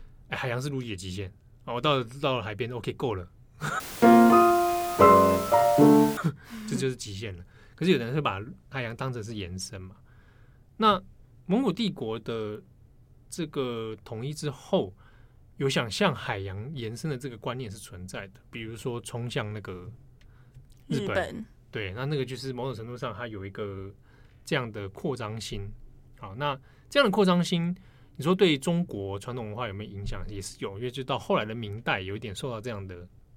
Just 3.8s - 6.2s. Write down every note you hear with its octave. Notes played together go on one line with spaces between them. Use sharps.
A#3 C4 F4
F4 D#6
F#2 G#3 B4 D5 C6 E6
D5 F5 A#5
D3 A3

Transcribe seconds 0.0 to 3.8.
海洋是陆地的极限。哦，我到了到了海边，OK，够了，